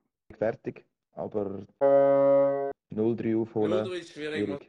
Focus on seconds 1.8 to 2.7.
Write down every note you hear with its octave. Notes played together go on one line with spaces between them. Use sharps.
C#3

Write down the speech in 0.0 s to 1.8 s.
fertig, aber